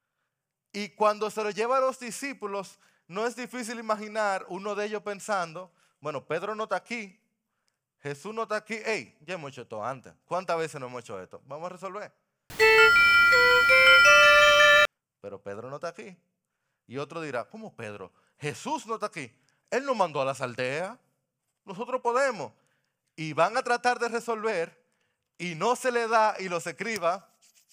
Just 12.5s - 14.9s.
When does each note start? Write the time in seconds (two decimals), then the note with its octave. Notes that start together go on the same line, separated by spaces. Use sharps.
12.59 A4 B6
12.78 F6
12.96 D7
13.14 F6
13.32 B4 C5 B6
13.51 F6
13.69 C5 D7
13.87 F6
14.05 D5 E7
14.23 A6
14.42 G7
14.60 A6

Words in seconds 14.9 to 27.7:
pero Pedro no está aquí. Y otro dirá, ¿cómo Pedro? Jesús no está aquí. Él nos mandó a las aldeas. Nosotros podemos. Y van a tratar de resolver y no se le da y los escriba.